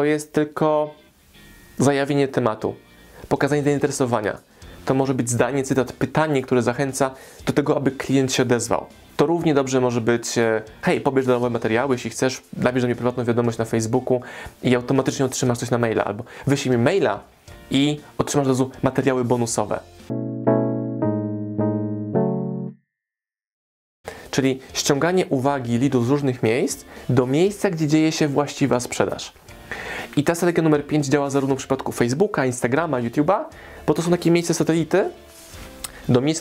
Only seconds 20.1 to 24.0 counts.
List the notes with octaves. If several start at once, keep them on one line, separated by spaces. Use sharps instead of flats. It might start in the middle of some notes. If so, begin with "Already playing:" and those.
Already playing: B2 A3 C#4 E4
B2 A3 C#4 E4
A2 G#3 D#4
A2 G#3 D#4
C#3 F#3 A3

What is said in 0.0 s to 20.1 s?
jest tylko zajawienie tematu, pokazanie zainteresowania. To może być zdanie, cytat, pytanie, które zachęca do tego, aby klient się odezwał. To równie dobrze może być, e, hej, pobierz darmowe materiały, jeśli chcesz, napisz do mnie prywatną wiadomość na Facebooku i automatycznie otrzymasz coś na maila, albo wyślij mi maila i otrzymasz od razu materiały bonusowe